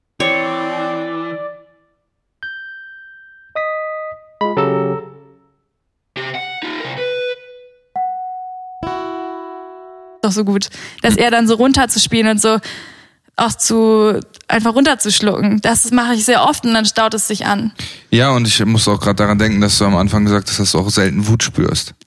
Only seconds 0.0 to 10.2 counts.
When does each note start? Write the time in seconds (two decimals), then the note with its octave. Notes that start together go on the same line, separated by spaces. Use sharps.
0.20 E3 C4 C#5 D5
2.43 G6
3.56 D#5 D#6 B6
4.41 G#3 F4 B5
4.57 C#3 F#3 G4 A4 A#5 E6
6.17 C3 G4
6.35 F#5
6.63 D#4 F4
6.80 C3 A#4
6.98 B4
7.96 F#5
8.83 E4 F#4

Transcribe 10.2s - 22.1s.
doch so gut. Das eher dann so runterzuspielen und so auch zu einfach runterzuschlucken. Das mache ich sehr oft und dann staut es sich an. Ja, und ich muss auch gerade daran denken, dass du am Anfang gesagt hast, dass du auch selten Wut spürst.